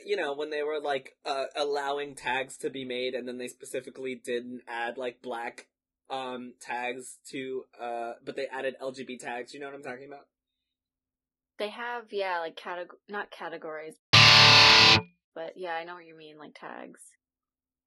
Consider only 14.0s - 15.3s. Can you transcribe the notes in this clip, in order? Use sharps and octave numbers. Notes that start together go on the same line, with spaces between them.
A2 D3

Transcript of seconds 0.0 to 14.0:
you know, when they were like uh, allowing tags to be made, and then they specifically didn't add like black um tags to, uh, but they added LGBT tags. You know what I'm talking about? They have, yeah, like categ- not categories,